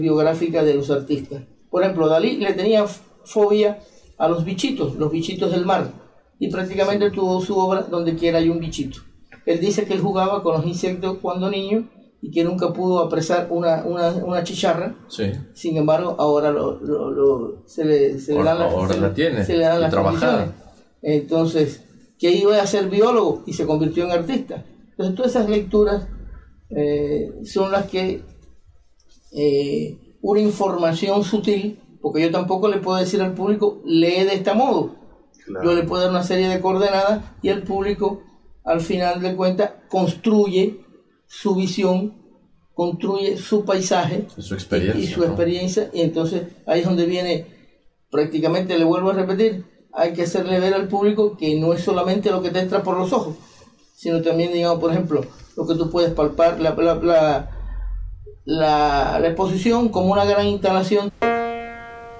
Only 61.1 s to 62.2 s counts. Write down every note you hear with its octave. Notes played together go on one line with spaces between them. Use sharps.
A#3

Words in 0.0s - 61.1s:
biográficas de los artistas. Por ejemplo, Dalí le tenía fobia a los bichitos, los bichitos del mar, y prácticamente tuvo su obra donde quiera hay un bichito. Él dice que él jugaba con los insectos cuando niño y que nunca pudo apresar una, una, chicharra. Sí. Sin embargo, ahora lo, se le, se dan las, ahora la tiene, se le dan las condiciones. Entonces, que iba a ser biólogo y se convirtió en artista. Entonces todas esas lecturas eh, son las que eh, una información sutil, porque yo tampoco le puedo decir al público, lee de este modo. Yo le puedo dar una serie de coordenadas y el público, al final de cuentas, construye su visión, construye su paisaje y su experiencia. Y, su experiencia, y entonces ahí es donde viene, prácticamente le vuelvo a repetir, hay que hacerle ver al público que no es solamente lo que te entra por los ojos, sino también, digamos, por ejemplo, lo que tú puedes palpar, la, la, la, la, exposición como una gran instalación